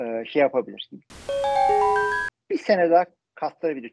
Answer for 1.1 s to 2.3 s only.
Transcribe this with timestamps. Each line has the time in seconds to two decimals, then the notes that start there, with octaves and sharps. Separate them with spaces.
1.29 C#5
1.44 G#5
1.56 G5
1.69 G#4
1.81 B5
1.96 G6
2.12 G#6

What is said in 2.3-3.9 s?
Bir sene daha kastırabilir.